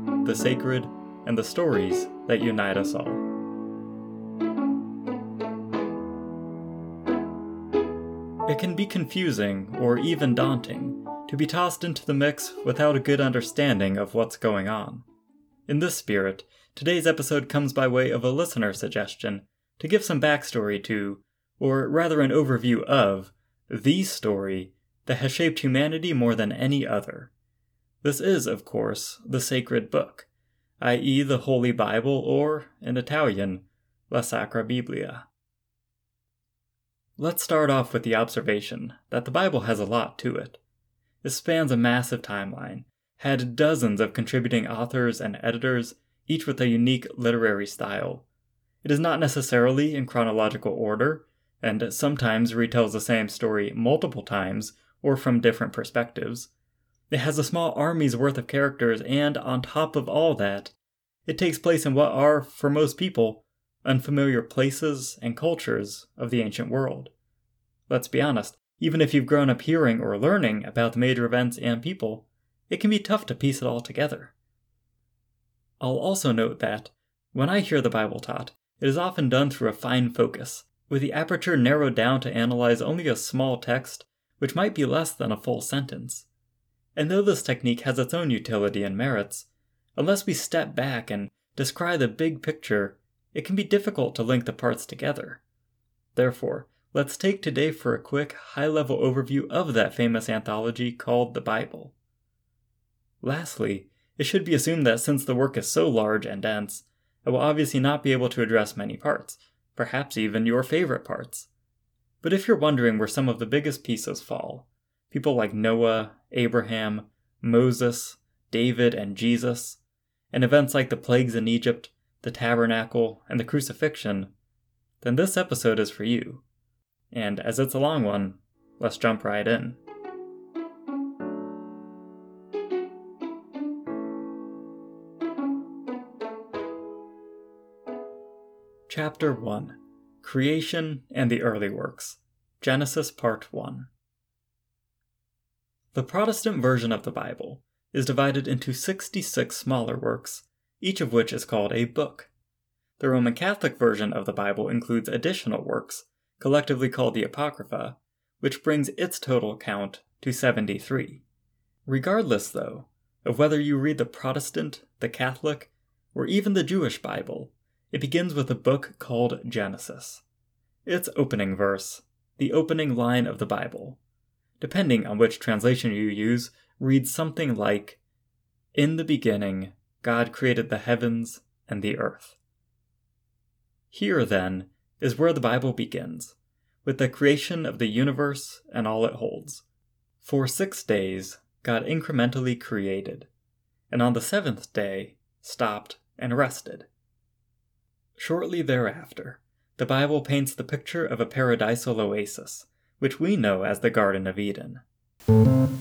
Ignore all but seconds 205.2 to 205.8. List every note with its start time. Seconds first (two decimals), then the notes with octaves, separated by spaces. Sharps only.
205.28 A2
205.45 C3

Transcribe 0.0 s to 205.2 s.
the sacred, and the stories that unite us all. It can be confusing or even daunting to be tossed into the mix without a good understanding of what's going on. In this spirit, today's episode comes by way of a listener suggestion to give some backstory to, or rather an overview of, the story that has shaped humanity more than any other. This is, of course, the sacred book, i.e., the Holy Bible, or, in Italian, La Sacra Biblia. Let's start off with the observation that the Bible has a lot to it. It spans a massive timeline, had dozens of contributing authors and editors, each with a unique literary style. It is not necessarily in chronological order, and sometimes retells the same story multiple times or from different perspectives. It has a small army's worth of characters, and on top of all that, it takes place in what are, for most people, unfamiliar places and cultures of the ancient world. Let's be honest, even if you've grown up hearing or learning about the major events and people, it can be tough to piece it all together. I'll also note that, when I hear the Bible taught, it is often done through a fine focus, with the aperture narrowed down to analyze only a small text which might be less than a full sentence. And though this technique has its own utility and merits, unless we step back and descry the big picture, it can be difficult to link the parts together. Therefore, let's take today for a quick, high level overview of that famous anthology called the Bible. Lastly, it should be assumed that since the work is so large and dense, I will obviously not be able to address many parts, perhaps even your favorite parts. But if you're wondering where some of the biggest pieces fall, people like Noah, Abraham, Moses, David, and Jesus, and events like the plagues in Egypt, the tabernacle, and the crucifixion, then this episode is for you. And as it's a long one, let's jump right in. Chapter 1 Creation and the Early Works. Genesis Part 1. The Protestant version of the Bible is divided into 66 smaller works, each of which is called a book. The Roman Catholic version of the Bible includes additional works, collectively called the Apocrypha, which brings its total count to 73. Regardless, though, of whether you read the Protestant, the Catholic, or even the Jewish Bible, it begins with a book called Genesis. Its opening verse, the opening line of the Bible, depending on which translation you use, reads something like In the beginning, God created the heavens and the earth. Here, then, is where the Bible begins, with the creation of the universe and all it holds. For six days, God incrementally created, and on the seventh day, stopped and rested. Shortly thereafter, the Bible paints the picture of a paradisal oasis, which we know as the Garden of Eden.